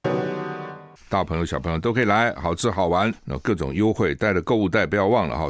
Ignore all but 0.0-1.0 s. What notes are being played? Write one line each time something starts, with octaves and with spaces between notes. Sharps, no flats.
D3 D#3 F#3 G3 B3 C#4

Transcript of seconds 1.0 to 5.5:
大朋友小朋友都可以来，好吃好玩，然后各种优惠，带着购物袋不要忘了哈。